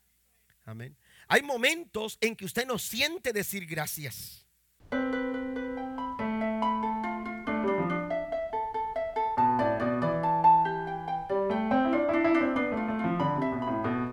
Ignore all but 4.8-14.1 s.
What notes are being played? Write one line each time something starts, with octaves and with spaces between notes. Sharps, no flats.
C4 B4
B4
B4
B4
G5
B5
A3 E5
E5
B5
A4
F4
F4
A3 D4
G3 D4
F3
D4
E5
E5
A4
A4
E5
A4
B2 A5
A2 D5
B2 D5
E3 D5
A5
A5
G4
G5
G5
G3 D5
A3 G5
C4 G5
E4
D4 F4
D4 E4
E4
D4
C4
B3 D4
A3
F4
A3
F3 F4
D3 B5
C3
E5
B2
B5
A2
B2 A4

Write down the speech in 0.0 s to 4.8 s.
Amén. Hay momentos en que usted no siente decir gracias.